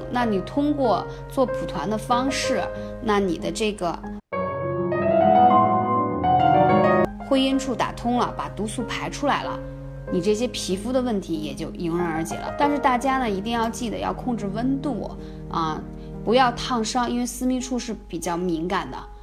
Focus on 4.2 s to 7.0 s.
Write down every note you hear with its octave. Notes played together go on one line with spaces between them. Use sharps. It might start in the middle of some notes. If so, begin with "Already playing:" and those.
F#2 C#5
C#3
F3
F#2
G2 D#5
E5
E3
F5
G#3 F#5
B3 F#5
A2 C6
F#3
B3
D4
F2
C3 F#5
D#3 F5
F#3 D5
G#2 C#5
F3 D#5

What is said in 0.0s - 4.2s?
那你通过做蒲团的方式，那你的这个